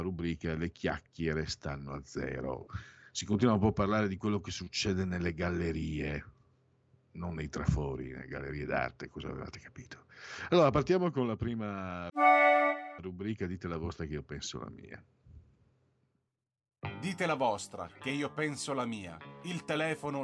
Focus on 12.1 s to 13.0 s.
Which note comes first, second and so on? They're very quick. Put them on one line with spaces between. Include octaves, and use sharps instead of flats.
D4 F#5 E5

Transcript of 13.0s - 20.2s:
rubrica, dite la vostra che io penso la mia. Dite la vostra, che io penso la mia. Il telefono,